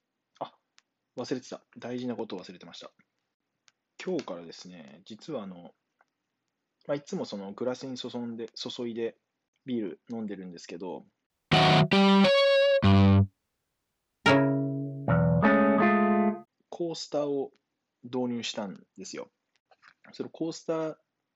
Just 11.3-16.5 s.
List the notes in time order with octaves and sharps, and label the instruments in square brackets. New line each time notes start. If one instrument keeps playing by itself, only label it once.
[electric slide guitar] D#3 F#3 F#4 D#5 E5 F#5
G3 G4
C#5
G2
[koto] C#3 E4 A#4
[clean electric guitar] B1 E2
G#3 A3 C#4
G#3 A3 F4